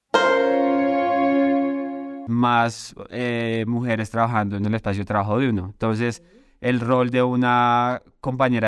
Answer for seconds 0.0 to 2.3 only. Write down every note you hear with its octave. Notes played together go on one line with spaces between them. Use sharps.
C#4 F4 A#4 C5 C#5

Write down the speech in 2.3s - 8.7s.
más eh, mujeres trabajando en el espacio de trabajo de uno. Entonces, el rol de una compañera